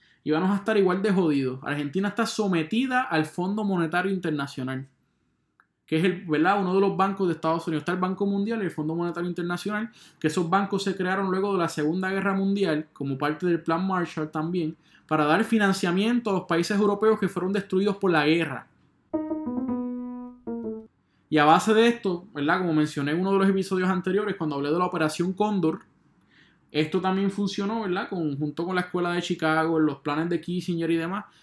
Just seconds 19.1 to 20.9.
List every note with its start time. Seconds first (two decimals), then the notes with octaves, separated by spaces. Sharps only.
19.13 D#4
19.30 D#4
19.46 B3
19.57 C4
19.68 B3
20.47 A#3
20.64 A3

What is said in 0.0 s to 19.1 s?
íbamos a estar igual de jodidos. Argentina está sometida al Fondo Monetario Internacional, que es el, ¿verdad? uno de los bancos de Estados Unidos. Está el Banco Mundial y el Fondo Monetario Internacional, que esos bancos se crearon luego de la Segunda Guerra Mundial, como parte del Plan Marshall también, para dar financiamiento a los países europeos que fueron destruidos por la guerra.